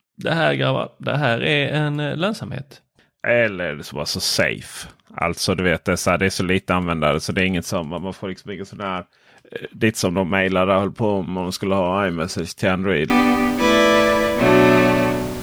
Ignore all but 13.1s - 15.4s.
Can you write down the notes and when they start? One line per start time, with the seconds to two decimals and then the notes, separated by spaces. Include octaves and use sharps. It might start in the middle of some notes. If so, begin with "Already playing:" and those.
Already playing: B3 D4 G4
13.59 A3 E4 B4 D5
14.38 B2 F#3 A3 D4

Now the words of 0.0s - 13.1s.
det här grabbar, det här är en eh, lönsamhet. Eller det så var så safe. Alltså du vet det är så, här, det är så lite användare så det är inget som man får liksom ingen sån här eh, som de mejlade och höll på om man skulle ha iMessage till Android.